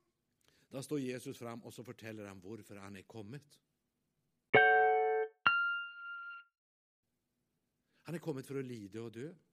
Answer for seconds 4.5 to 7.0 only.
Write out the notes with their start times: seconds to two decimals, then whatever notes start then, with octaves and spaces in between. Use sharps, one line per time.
4.55 A4 C#5 F#5 G6
5.47 F6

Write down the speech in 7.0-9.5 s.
Han är kommet för att lida och dö,